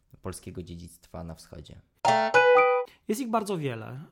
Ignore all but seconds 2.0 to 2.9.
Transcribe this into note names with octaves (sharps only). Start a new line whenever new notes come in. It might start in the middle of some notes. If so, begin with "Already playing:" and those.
A3 F5 G5 A#5
B4 G#5 F#6 D#7
G5 D#6 D7